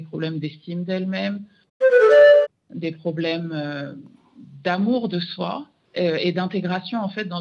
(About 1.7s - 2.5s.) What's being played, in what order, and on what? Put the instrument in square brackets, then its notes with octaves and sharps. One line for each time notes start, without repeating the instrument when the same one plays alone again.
[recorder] C5
B4
A4
D5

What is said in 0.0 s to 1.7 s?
problèmes d'estime d'elles-mêmes,